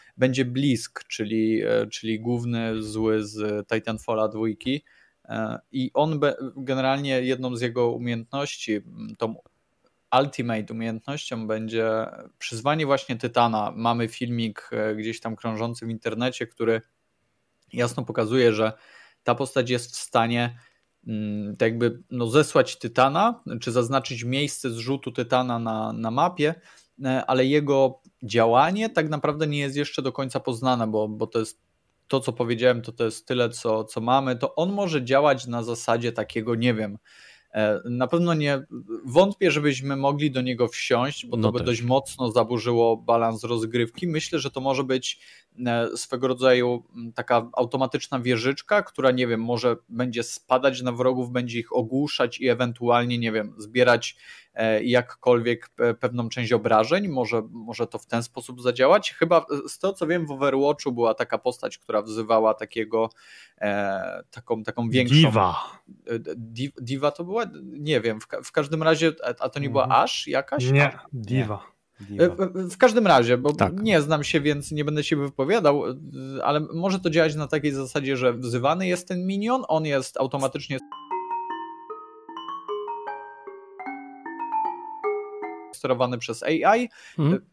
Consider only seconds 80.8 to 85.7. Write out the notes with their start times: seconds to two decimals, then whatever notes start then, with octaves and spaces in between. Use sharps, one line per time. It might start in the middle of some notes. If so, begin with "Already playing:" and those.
Already playing: D4
80.92 C6
81.11 F#4 A#5
81.31 A#5
81.50 E4 C6
81.90 A4
82.29 E4
82.37 C6
82.48 C#6
82.68 G#4 C6
82.88 A#5
83.07 C#5 G#5
83.47 G4
83.80 F#5
83.86 C#4 G5
84.26 E4
84.39 A#5
84.52 A5
84.65 F4 G#5
85.04 G#4 G5
85.42 E4 F#5